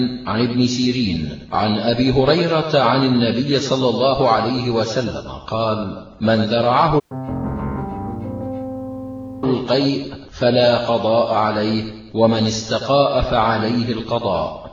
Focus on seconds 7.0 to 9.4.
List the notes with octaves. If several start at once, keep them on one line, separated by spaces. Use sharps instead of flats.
C3
F1
C#2
C#2
G3
G2
A#2
C4
C4